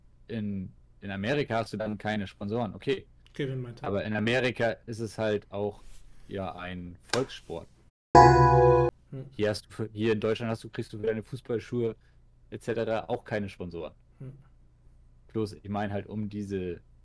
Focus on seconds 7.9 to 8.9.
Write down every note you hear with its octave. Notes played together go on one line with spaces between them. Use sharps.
C#2 C3 F4 F#4 B4 G#5